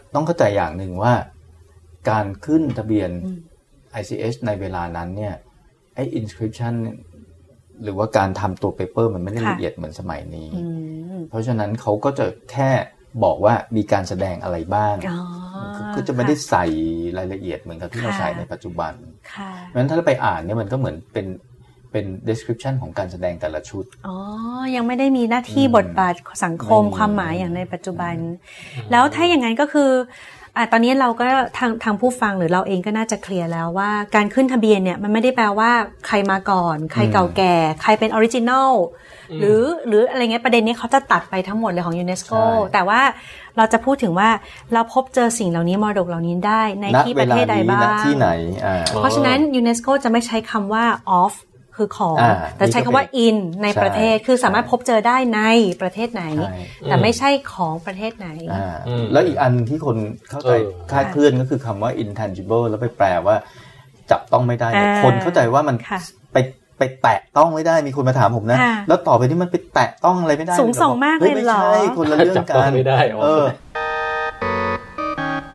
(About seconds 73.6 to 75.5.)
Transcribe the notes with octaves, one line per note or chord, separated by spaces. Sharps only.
A#4 D#5 G5 A5
F#2 A#3 A4 B4 C#5 D#6
D#4 D5
D#3 C#4 G5 G#5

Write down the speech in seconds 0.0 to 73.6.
ต้องเข้าใจอย่างหนึ่งว่าการขึ้นทะเบียนอืม ICH ในเวลานั้นเนี่ย ไอ้ inscription หรือว่าการทำตัวเปเปอร์มันไม่ได้ค่ะละเอียดเหมือนสมัยนี้อืมเพราะฉะนั้นเขาก็จะแค่บอกว่ามีการแสดงอะไรบ้างอ๋อก็จะไม่ได้ใส่รายละเอียดเหมือนกับที่เราค่ะใส่ในปัจจุบันค่ะเพราะฉะนั้นถ้าเราไปอ่านเนี่ยมันก็เหมือนเป็น เป็น description ของการแสดงแต่ละชุด อ๋อ ยังไม่ได้มีหน้าที่อืมบทบาทสังคมไม่มีความหมายอย่างในปัจจุบันแล้วถ้าอย่างนั้นก็คือออะตอนนี้เราก็ทางทางผู้ฟังหรือเราเองก็น่าจะเคลียร์แล้วว่าการขึ้นทะเบียนเนี่ยมันไม่ได้แปลว่า ใครมาก่อน ใครเก่าแก่ ใครเป็น original หรือหรืออะไรเงี้ยประเด็นนี้เขาจะตัดไปทั้งหมดเลยของยูเนสโกใช่แต่ว่าเราจะพูดถึงว่าเราพบเจอสิ่งเหล่านี้มรดกเหล่านี้ได้ในณที่เวประลาเทศใดนี้บ้าณงที่ไหนอ่าเพราะฉะนั้นยูเนสโกจะไม่ใช้คำว่า of คือของอ่าแต่ใช้คำว่านี่ก็เป็น in ในประเทศใช่คือสามารถพบเจอได้ใน ประเทศไหนใช่แต่ไม่ใช่ของประเทศไหนอ่าอืมแล้วอีกอันที่คน เข้าใจเออคลาดเคลื่อนก็คือคำว่า intangible แล้วไปแปลว่า จับต้องไม่ได้เนี่ยอ่าคนเข้าใจว่ามันค่ะไปไปแตะต้องไม่ได้มีคนมาถามผมนะค่ะแล้วต่อไปนี้มันไปแตะต้องอะไรไม่ได้สูงส่งมากเลยฮ้ไม่เหรอใช่คนละเรื่องจับต้กัองนไม่ได้อ๋อเออ